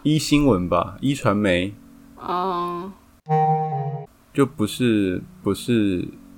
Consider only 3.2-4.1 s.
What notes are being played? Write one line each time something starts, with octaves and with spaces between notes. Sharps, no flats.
D#3
D#3
C#3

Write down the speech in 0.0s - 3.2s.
一新闻吧，一传媒哦、